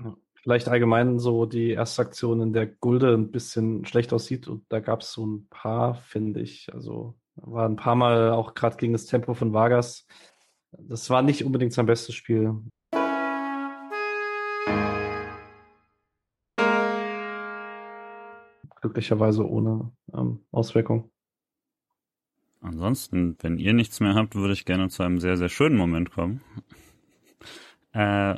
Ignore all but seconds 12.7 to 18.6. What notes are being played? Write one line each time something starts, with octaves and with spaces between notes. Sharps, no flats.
C#4 E4 B4
G#4
D#2 G#2
G#3 A#3 A#4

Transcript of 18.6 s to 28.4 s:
glücklicherweise ohne ähm, Auswirkung. Ansonsten, wenn ihr nichts mehr habt, würde ich gerne zu einem sehr, sehr schönen Moment kommen. Äh,